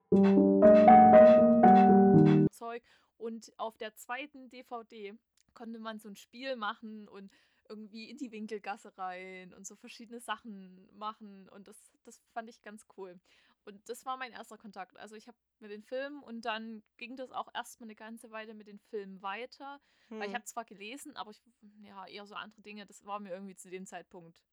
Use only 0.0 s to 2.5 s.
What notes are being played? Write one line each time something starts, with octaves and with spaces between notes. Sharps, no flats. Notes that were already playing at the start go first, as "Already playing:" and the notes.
G3
D4
A3 D#5
A3 F#5
A#3 D#5
A#3
G3 F#5
G3
D#3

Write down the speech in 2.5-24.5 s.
Zeug. Und auf der zweiten DVD konnte man so ein Spiel machen und irgendwie in die Winkelgasse rein und so verschiedene Sachen machen. Und das, das fand ich ganz cool. Und das war mein erster Kontakt. Also ich habe mit den Filmen und dann ging das auch erstmal eine ganze Weile mit den Filmen weiter. Hm. Weil ich hm. habe zwar gelesen, aber ich, ja, eher so andere Dinge, das war mir irgendwie zu dem Zeitpunkt.